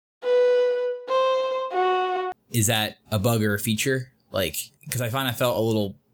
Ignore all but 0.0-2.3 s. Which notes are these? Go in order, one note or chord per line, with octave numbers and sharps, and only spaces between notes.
B4
C5
F#4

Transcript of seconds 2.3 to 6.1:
is that a bug or a feature? Like because I find I felt a little